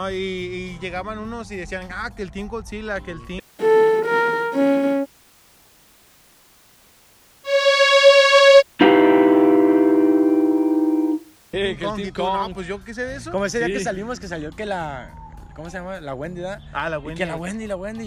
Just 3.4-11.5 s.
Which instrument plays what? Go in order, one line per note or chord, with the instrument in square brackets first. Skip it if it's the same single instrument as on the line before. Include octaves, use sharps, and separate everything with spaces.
[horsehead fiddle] A4
A#4
C#4
[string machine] C#5
[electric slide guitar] D#4 E4 G4 B4 F5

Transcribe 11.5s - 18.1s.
Eh, King que el. Team y tú, Kong. no, pues yo qué sé de eso. Como ese día Sí. que salimos, que salió que la. ¿Cómo se llama? La Wendy, ¿verdad? Ah, la Y buena. que la Wendy, la Wendy.